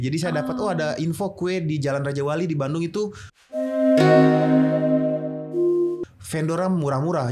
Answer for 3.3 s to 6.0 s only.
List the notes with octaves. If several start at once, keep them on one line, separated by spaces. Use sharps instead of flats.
C4 D#5
D#3 F#4
F4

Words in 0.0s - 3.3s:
Jadi saya dapat oh ada info kue di Jalan Raja Wali di Bandung itu